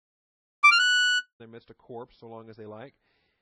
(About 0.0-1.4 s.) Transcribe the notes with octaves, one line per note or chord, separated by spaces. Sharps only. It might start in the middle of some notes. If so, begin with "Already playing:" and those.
D6
F6
F#6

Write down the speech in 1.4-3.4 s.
their midst a corpse so long as they like.